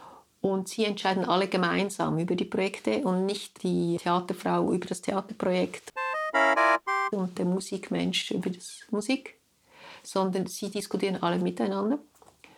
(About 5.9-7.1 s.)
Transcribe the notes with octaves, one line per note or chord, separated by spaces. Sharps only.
C5 A5
D#5
C#4 E4 A#4 F5 B5
E4 F4 A#4 D5 G#5
G4 C6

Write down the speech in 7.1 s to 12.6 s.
und der Musikmensch über das Musik. sondern sie diskutieren alle miteinander.